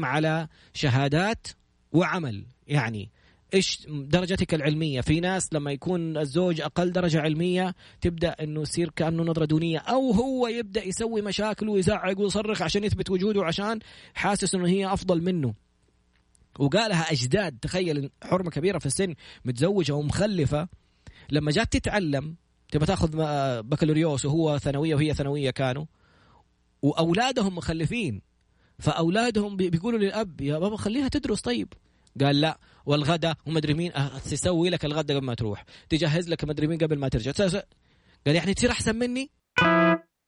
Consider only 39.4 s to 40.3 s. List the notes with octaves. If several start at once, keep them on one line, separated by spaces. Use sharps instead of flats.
F3 E4 B4